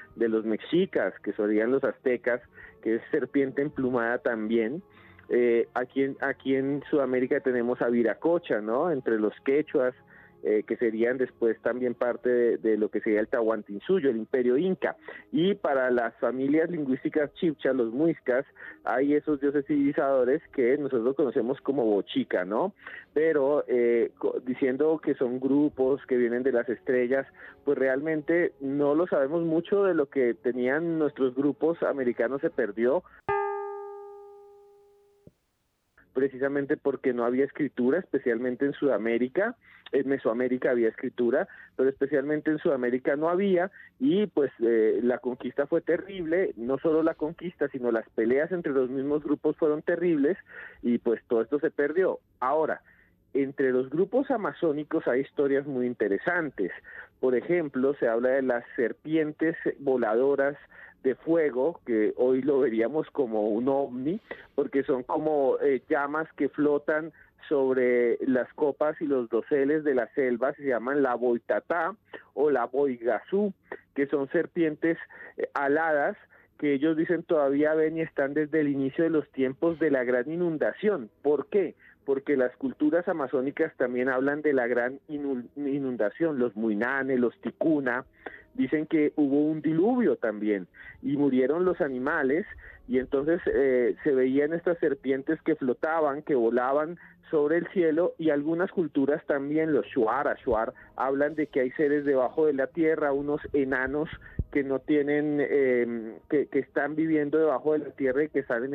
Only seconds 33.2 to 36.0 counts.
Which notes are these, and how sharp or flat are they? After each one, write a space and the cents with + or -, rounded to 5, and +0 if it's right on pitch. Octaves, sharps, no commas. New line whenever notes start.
G#4 -45 A5 +0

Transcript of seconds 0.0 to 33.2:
de los mexicas, que serían los aztecas, que es serpiente emplumada también. Eh, aquí, en, aquí en Sudamérica tenemos a Viracocha, ¿no? Entre los quechuas, eh, que serían después también parte de, lo que sería el Tahuantinsuyo, el imperio inca. Y para las familias lingüísticas chipchas, los muiscas, hay esos dioses civilizadores que nosotros conocemos como bochica, ¿no? Pero eh, diciendo que son grupos que vienen de las estrellas, pues realmente no lo sabemos mucho de lo que tenían nuestros grupos americanos se perdió